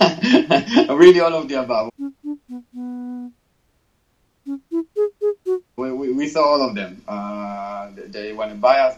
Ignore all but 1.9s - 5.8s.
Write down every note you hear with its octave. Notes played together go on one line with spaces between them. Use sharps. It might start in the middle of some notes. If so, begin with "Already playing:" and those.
C#4
D4
B3
B3
C#4
E4
G#4
G#4
F#4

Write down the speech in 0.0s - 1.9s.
really, all of the above.